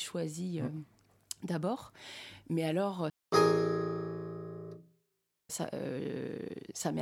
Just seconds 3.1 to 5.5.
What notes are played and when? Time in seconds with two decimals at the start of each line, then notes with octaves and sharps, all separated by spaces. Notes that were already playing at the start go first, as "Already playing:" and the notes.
3.32 A1 C4 G#4 A#4 G#5 C6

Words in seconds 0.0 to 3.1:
choisit. euh, D'abord, mais alors